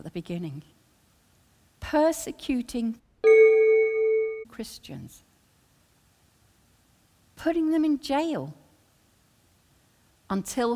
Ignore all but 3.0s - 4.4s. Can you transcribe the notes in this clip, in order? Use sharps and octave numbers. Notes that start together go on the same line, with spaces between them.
A4 C#7